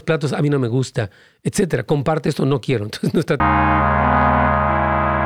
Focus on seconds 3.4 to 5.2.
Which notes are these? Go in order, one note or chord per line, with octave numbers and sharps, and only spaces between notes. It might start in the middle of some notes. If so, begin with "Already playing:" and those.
Already playing: D#2 C#3 G#3 D#4
B3
E4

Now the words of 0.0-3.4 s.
platos, a mí no me gusta, etcétera. Comparte esto, no quiero. Entonces nuestra